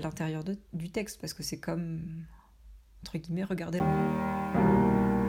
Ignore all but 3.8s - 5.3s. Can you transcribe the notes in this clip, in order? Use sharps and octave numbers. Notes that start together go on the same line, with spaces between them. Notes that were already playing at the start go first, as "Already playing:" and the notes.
Already playing: D#2 D#3 G3
C2 B2 G3 A#3